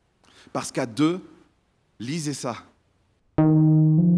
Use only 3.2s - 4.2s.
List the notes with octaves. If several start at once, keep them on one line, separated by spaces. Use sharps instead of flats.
D#3
F3